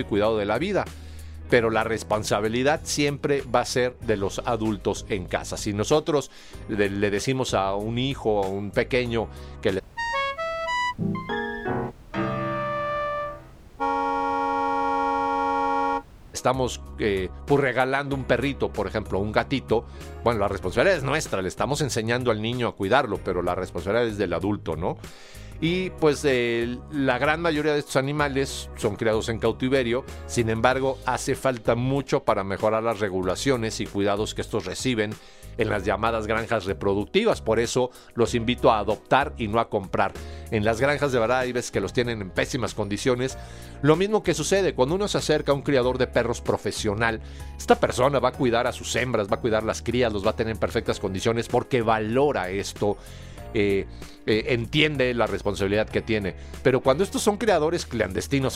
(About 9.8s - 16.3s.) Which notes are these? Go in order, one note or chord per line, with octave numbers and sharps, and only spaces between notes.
A#5
C#5
E5
B5
A2 E3 G3
C6
A#3 G#4 G#6 A6
C2 A#2 F#4
C2 A2 D5
C#4 A#4